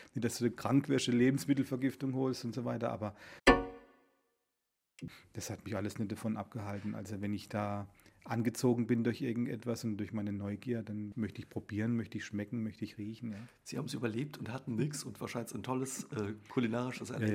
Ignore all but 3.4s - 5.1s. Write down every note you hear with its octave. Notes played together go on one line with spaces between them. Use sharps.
A#3 C#4 F#4 D5 B5